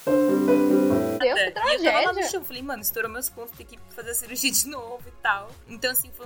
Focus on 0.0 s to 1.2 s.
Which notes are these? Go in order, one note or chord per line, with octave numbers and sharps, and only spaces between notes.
D3 C5
G3 C4
D3 B4
G3 C4
A2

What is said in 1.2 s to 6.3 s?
Deus, e eu tava lá no chão, falei, mano, estourou meus pontos, tem que fazer a cirurgia de novo e tal. Então, assim, foi